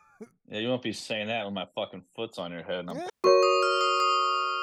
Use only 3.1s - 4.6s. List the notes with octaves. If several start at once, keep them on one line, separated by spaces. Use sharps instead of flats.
F#4 A#4 C#5 C#6
D#6
F6
D#6
D#6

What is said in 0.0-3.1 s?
Yeah, you won't be saying that when my fucking foot's on your head and I'm